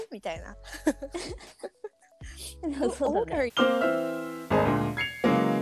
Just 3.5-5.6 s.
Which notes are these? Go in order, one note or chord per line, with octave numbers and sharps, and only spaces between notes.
A#3 C4 C5 D6 F6 G7
E3 C4 C5 E5 F6
G#1 D#2 A3 C4 G#4 D#5
D2 A#2 G#3
G#6 C7 C#7 F7
C#3 E3 F#3 G#3 A#3